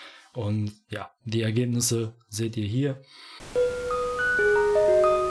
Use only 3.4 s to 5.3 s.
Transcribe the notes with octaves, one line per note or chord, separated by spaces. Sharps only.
B4
D#6
F#6
G#4
A#5
D#5
F#4
D#6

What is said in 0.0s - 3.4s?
Und ja, die Ergebnisse seht ihr hier.